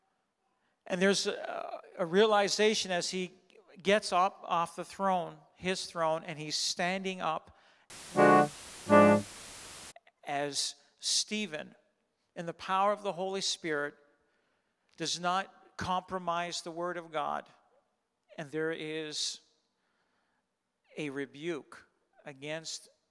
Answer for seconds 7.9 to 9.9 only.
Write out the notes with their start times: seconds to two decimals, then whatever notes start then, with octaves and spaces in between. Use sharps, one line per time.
8.14 D3 F3 G#3 D4 F#4
8.88 G#2 F3 G#3 D4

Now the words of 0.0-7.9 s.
And there's a, a realization as he gets up off the throne, his throne, and he's standing up